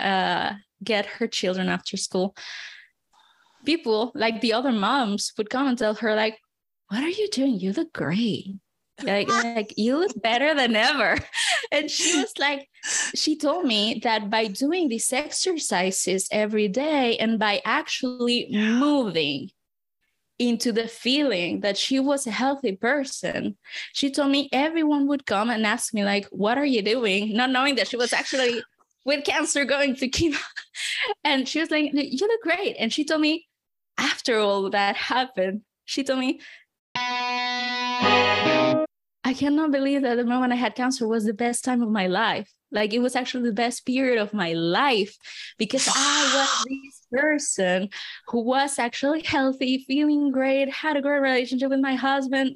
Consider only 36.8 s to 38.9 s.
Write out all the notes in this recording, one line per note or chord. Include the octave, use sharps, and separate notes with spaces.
F#5 B5
G2 B3 G#4 D#5
C3 D#4